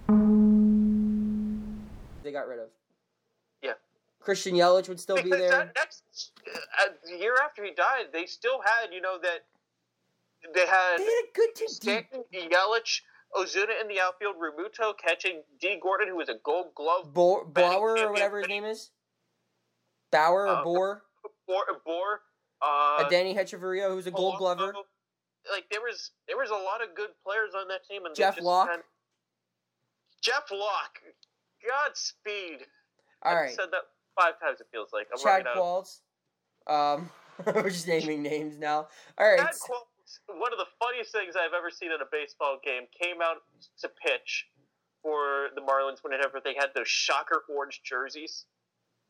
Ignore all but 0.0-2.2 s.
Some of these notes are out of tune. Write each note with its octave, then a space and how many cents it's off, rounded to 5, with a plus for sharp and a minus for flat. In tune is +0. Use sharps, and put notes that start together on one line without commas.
G#3 +35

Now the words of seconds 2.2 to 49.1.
they got rid of. Yeah. Christian Yelich would still be there. that next uh, the year after he died, they still had you know that they had They had a good team. Stanton, Yelich, Ozuna in the outfield, Realmuto catching Dee Gordon, who was a Gold Glove, Bo- Bauer or whatever his name is. Bauer or Uh, Boer. Boar, Boar uh, Uh, Danny Hechavarria, who's a Gold. Glover. Like there was there was a lot of good players on that team, and Jeff Locke. had- Jeff Locke, Godspeed. All I've right, said that five times. It feels like I'm Chad. Qualls. Um, we're just naming names now. All right, Chad Qualls, one of the funniest things I've ever seen in a baseball game, came out to pitch for the Marlins whenever they had those shocker orange jerseys.